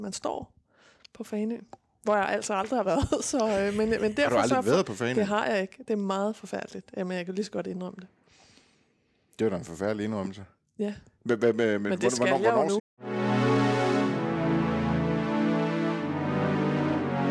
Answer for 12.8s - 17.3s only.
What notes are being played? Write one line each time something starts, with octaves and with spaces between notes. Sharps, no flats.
B2 G#3 C#4 F#4 A4
E2 C#3 E3 A3
E3 A3 D4
F#2 D3 G3 B3 D#4
C#3 F#3 A#3 C#4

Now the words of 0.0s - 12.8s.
man står på Fanø. Hvor jeg altså aldrig har været. Så, øh, men, men derfor, har du aldrig været på Fanø? Det har jeg ikke. Det er meget forfærdeligt. Jamen, jeg kan lige så godt indrømme det. Det var da en forfærdelig indrømmelse. Ja. Men, men, men, men det skal hvornår, jeg jo nu.